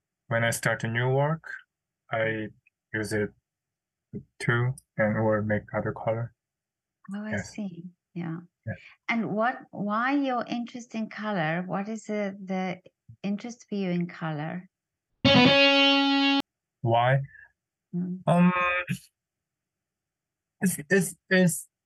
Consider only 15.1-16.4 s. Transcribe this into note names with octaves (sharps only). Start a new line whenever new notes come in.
C#4
B3
C#4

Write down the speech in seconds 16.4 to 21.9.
Why? Mm. Um, it's it's it's